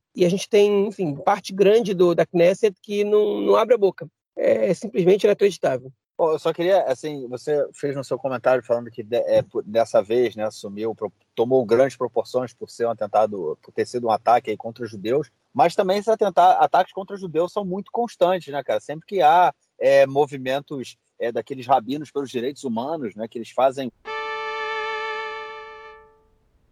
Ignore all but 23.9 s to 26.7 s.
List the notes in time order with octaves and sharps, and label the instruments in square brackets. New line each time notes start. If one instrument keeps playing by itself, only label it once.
[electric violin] A4 D5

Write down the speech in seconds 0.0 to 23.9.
E a gente tem, enfim, parte grande do, da Knesset que não, não abre a boca. É simplesmente inacreditável. eu só queria, assim, você fez no seu comentário falando que é, dessa vez, né, assumiu, tomou grandes proporções por ser um atentado, por ter sido um ataque contra os judeus, mas também esses ataques contra os judeus são muito constantes, né, cara? Sempre que há é, movimentos é, daqueles rabinos pelos direitos humanos, né, que eles fazem